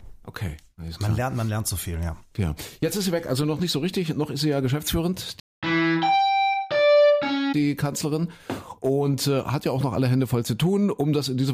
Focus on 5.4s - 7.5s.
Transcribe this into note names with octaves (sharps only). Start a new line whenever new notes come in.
E3
G5
D5
C#4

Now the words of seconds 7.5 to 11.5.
die Kanzlerin, und äh, hat ja auch noch alle Hände voll zu tun, um das in dieser